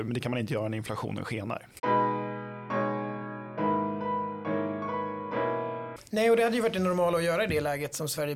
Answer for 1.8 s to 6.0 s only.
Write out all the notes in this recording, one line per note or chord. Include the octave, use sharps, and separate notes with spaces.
B2 G#3 D#4 B4 B5
B2 G#3 D#4 C#5 C#6
G#2 D#3 A#3 E4 B4 B5
B4 B5
G#2 D#3 A#3 E4 C#5 C#6
C#6
B4 B5
B2 A#3 C#4 E4 B4 B5